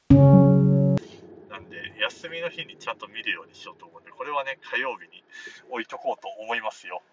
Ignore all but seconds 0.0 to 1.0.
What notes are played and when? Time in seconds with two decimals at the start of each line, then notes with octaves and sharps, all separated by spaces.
0.10 C#3 C#4
0.33 F#3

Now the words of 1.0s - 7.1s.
なんで、休みの日にちゃんと見るようにしようと思うんで、これはね、火曜日に置いとこうと思いますよ。